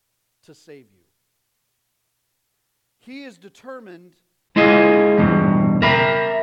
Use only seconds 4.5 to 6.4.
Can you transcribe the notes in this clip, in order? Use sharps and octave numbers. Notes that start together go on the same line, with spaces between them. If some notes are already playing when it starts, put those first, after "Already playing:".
G#3 E4 F4 G#4 D#5
E2 G2 B2
A#4 E5 B5